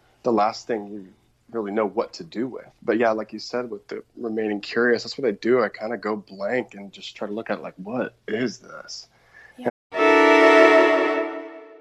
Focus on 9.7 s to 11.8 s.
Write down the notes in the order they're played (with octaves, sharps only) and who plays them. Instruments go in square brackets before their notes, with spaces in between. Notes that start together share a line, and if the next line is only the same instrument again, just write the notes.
[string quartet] D4 E4 F#4 A4 A#4 E5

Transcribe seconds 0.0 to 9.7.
the last thing you really know what to do with. But yeah, like you said, with the remaining curious, that's what I do. I kind of go blank and just try to look at like, what is this? Yeah.